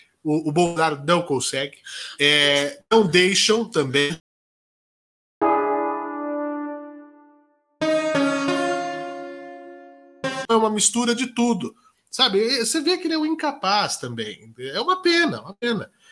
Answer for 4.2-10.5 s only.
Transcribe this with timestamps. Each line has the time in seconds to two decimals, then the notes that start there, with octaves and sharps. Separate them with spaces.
5.42 D4 E4 G#4
7.81 D#4
8.15 C#4
8.48 F4
10.24 C4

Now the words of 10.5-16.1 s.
É uma mistura de tudo. Sabe? Você vê que ele é um incapaz também. É uma pena, uma pena.